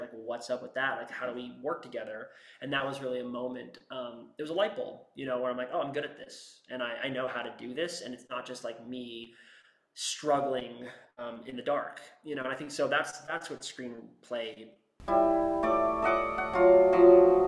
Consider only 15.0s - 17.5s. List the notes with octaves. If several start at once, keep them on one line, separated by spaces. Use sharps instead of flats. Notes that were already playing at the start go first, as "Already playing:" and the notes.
G3 E4
A3 D5 D6
A4 D#5 F#5 D6
F#5
F#3 F4
F3 F#3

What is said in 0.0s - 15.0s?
Like, what's up with that? Like, how do we work together? And that was really a moment. Um, it was a light bulb, you know, where I'm like, oh, I'm good at this, and I, I know how to do this, and it's not just like me struggling um, in the dark, you know. And I think so. That's that's what screenplay